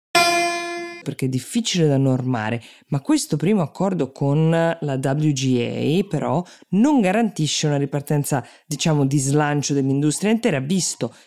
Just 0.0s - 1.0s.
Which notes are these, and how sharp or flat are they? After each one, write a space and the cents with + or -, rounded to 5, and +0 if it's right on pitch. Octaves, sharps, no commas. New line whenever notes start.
F4 -25